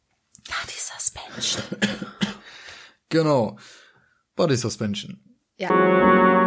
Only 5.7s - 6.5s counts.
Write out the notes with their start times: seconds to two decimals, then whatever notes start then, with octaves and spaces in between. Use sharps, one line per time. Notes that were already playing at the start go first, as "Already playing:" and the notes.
Already playing: E3 F#3 G#3 C4 F4 G#4
6.00 G3 A#3 C#4 F#4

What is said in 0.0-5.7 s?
Ah, die Suspension. Genau. Body Suspension. Ja.